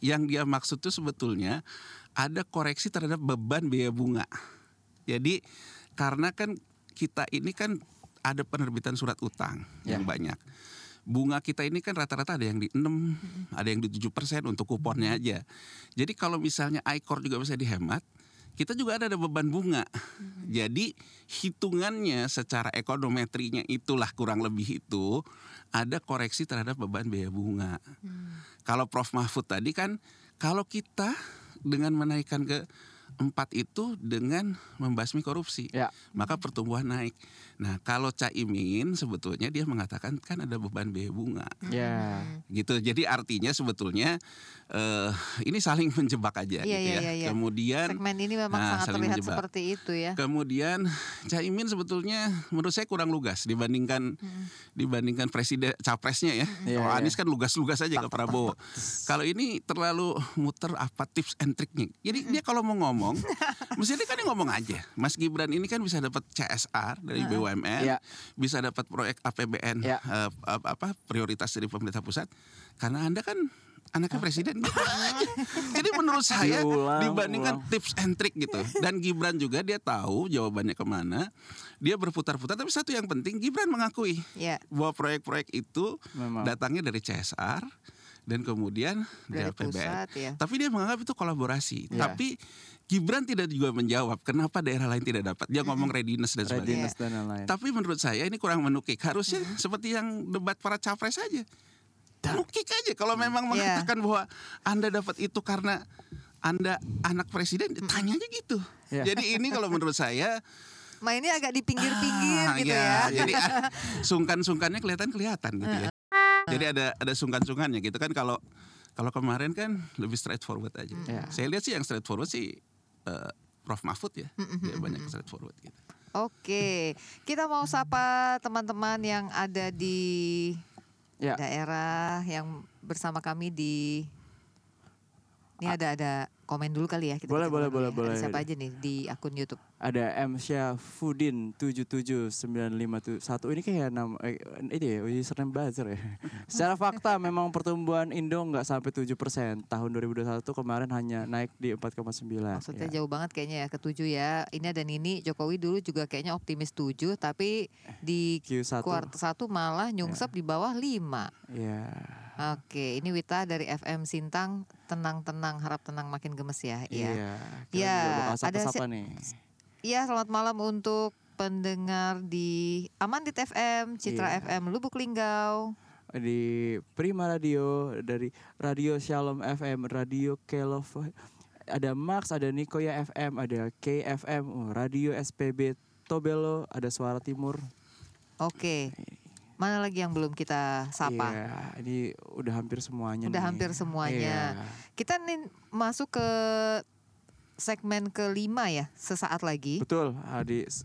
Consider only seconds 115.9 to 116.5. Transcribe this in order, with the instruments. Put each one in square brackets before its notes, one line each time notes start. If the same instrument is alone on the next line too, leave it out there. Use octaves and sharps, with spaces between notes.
[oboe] G4